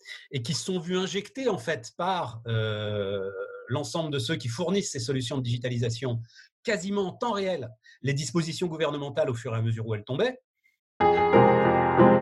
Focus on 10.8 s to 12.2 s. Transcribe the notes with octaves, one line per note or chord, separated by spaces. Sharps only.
F2 G#4
G#4
C3 F3 G#3 C4 A#4
F2
C3 F3 G#3 C4